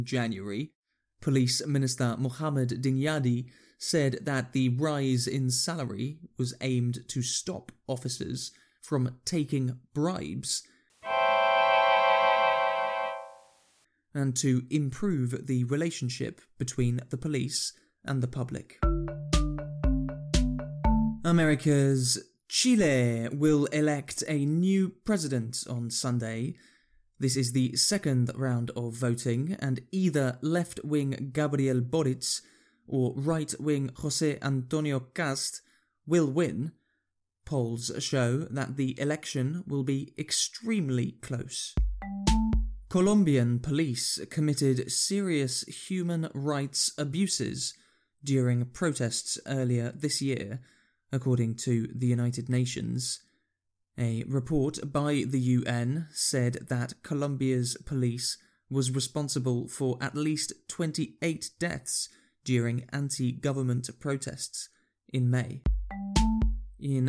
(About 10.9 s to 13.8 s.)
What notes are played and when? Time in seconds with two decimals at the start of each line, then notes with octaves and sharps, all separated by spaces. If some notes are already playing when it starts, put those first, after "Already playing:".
11.07 C5 C#5 E5 G5 A5 B5